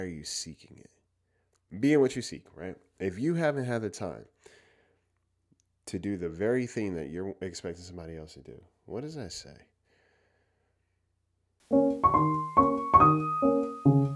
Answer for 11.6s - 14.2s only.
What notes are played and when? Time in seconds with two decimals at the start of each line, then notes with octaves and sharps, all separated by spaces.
11.71 A#3 C#4
12.04 C#6
12.14 D#3 C6
12.57 A#3 C#4 C#6
12.94 C#6
13.00 D#3 D#6
13.42 A#3 C#4
13.85 C#3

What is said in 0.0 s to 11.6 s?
you seeking it? Being what you seek, right? If you haven't had the time to do the very thing that you're expecting somebody else to do, what does that say?